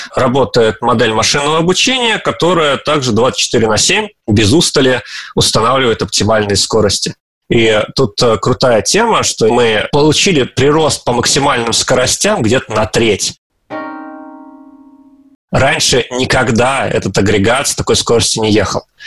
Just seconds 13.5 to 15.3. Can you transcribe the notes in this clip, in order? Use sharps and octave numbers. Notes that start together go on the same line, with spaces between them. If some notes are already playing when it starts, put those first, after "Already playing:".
C4 C#4 D#4 A#4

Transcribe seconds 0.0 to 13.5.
работает модель машинного обучения, которая также 24 на 7 без устали устанавливает оптимальные скорости. И тут э, крутая тема, что мы получили прирост по максимальным скоростям где-то на треть.